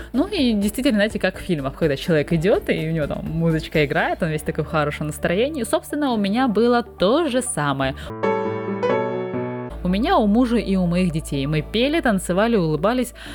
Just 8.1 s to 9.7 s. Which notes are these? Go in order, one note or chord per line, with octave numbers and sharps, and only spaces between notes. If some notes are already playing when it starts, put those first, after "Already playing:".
Already playing: A2
G3 A4 C#5
A2
G3
B4
B2 A4 C#5
F#3
B2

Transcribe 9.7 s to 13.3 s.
У меня, у мужа и у моих детей. Мы пели, танцевали, улыбались